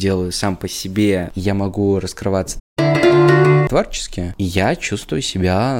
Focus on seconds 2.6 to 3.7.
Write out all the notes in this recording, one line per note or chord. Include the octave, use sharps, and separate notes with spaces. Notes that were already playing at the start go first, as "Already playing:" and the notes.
D3 E4
D3 E4
F4
D3
D3 F#4
D3